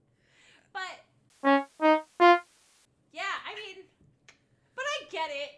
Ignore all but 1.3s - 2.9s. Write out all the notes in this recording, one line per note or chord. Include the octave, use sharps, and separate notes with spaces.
C#4
D#4
F4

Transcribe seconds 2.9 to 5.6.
yeah, I mean, but I get it.